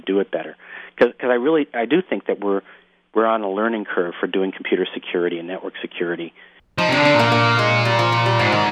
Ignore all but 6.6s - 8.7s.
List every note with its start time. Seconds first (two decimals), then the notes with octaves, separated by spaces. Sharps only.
6.78 F3 D#4
6.89 C3
6.92 D4
6.97 D3
7.05 D4
7.14 A#2
7.19 A#3
7.32 A#3
7.59 G#3
7.85 G3
7.99 F3
8.12 F3
8.26 G3
8.39 G#2 F3
8.52 D#3